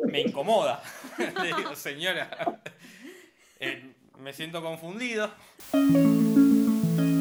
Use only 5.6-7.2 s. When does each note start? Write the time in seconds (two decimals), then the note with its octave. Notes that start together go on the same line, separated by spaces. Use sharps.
5.74 C#4 D#5
5.89 E3
5.95 C#5
6.05 A3
6.21 A3
6.36 C#4
6.51 A3
6.67 A3
6.83 E3
6.98 C#4 D#5